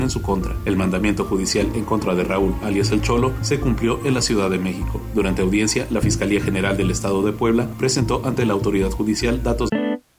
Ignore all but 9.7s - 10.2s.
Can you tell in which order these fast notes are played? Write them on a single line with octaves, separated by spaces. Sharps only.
A3 D4 B3